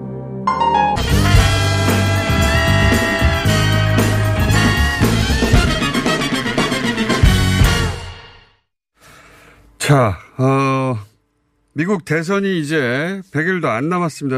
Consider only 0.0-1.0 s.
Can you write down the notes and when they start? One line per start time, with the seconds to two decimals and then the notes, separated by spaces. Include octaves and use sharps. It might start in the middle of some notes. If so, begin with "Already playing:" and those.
Already playing: C2 C3 G3 A#3
0.47 D#2 D3 G3 C4 C6
0.60 A#5
0.74 G#5